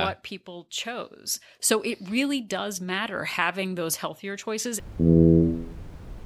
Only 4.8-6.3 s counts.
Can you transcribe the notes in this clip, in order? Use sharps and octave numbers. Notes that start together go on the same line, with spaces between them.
E2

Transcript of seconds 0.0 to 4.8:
what people chose. So it really does matter having those healthier choices.